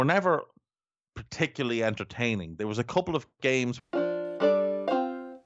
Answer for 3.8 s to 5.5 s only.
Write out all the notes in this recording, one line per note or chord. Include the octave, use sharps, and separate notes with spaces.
F3 D4 F4
G3 D4 A4 D5
C4 F4 C5 F5